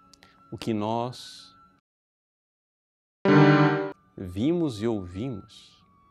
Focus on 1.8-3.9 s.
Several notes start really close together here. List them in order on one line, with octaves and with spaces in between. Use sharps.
G3 D3 D#3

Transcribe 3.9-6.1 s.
vimos e ouvimos